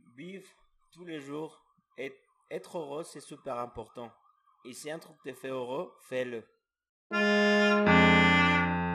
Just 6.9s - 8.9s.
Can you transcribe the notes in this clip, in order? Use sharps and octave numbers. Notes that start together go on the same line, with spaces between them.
G#3 F4
F2 D4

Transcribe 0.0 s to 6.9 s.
vivre tous les jours. Et être heureux, c'est super important. Et si un truc te fait heureux, fais-le.